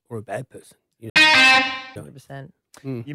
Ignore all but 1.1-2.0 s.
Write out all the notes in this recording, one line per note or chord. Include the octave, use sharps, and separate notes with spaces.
D#4
C4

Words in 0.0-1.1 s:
or a bad person. You